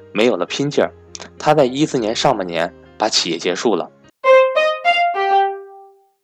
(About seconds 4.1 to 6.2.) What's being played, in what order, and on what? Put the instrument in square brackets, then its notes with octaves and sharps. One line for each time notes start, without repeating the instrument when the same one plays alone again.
[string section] C5
D#5
F5
G4